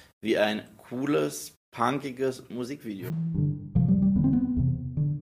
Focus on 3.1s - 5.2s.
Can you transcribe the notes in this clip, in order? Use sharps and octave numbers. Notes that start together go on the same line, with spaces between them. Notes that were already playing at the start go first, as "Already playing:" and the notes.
Already playing: E3
G2 D3
F2 C3 F3
G3
G3
E2 D3 B3
C4
B3
E2 C3
D3